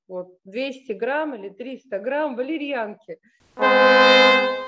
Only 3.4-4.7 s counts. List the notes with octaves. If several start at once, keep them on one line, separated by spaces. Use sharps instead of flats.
G#3 B3 C4 C5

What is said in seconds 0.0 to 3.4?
Вот 200 грамм или 300 грамм валерьянки.